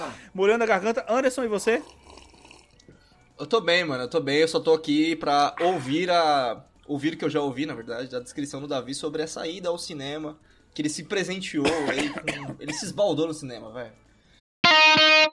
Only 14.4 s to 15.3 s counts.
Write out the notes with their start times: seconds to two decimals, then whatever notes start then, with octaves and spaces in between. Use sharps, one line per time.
14.65 F4
14.71 D#4
14.97 D#4